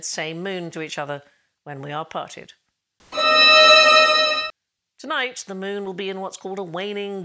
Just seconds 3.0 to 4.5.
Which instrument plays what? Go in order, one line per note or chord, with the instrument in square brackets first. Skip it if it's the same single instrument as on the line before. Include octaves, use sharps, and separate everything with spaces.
[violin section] D#5 E6